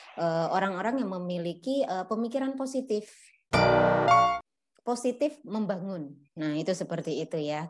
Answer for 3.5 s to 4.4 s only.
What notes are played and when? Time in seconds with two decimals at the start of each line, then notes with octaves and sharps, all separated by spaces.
3.53 B1 B2 D#3 D5 D6
4.08 F5 C#6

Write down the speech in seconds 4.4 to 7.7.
positif membangun. Nah, itu seperti itu ya.